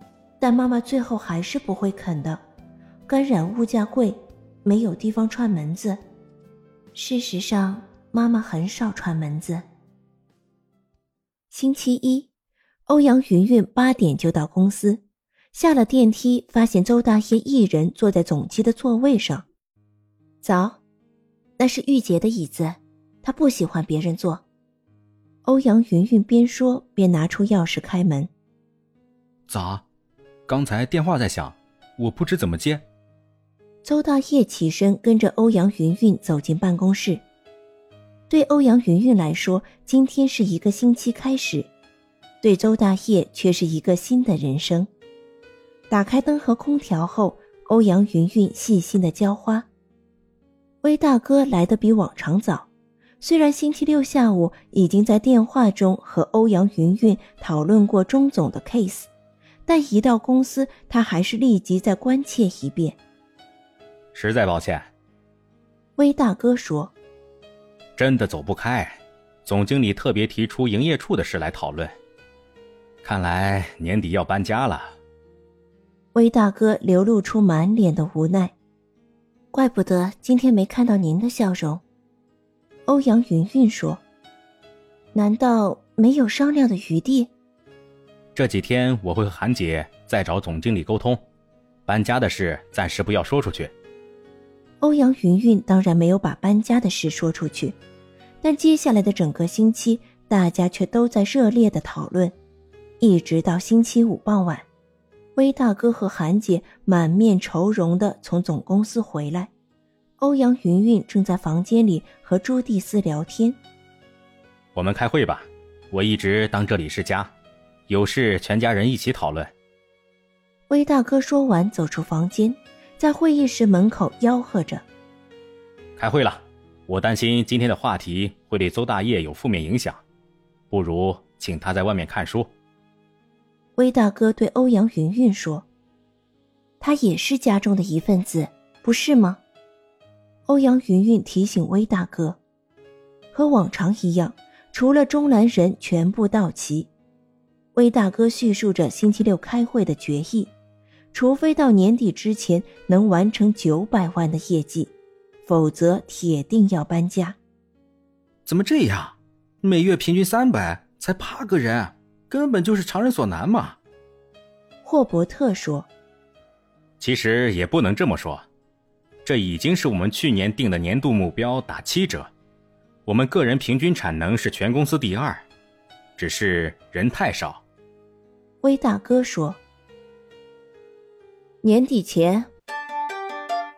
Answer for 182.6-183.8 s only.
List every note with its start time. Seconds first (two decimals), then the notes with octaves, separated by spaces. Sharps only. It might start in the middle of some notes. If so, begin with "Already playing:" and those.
182.68 D4 A5
182.89 D4
183.09 G4 G5
183.29 D4
183.49 D4 F5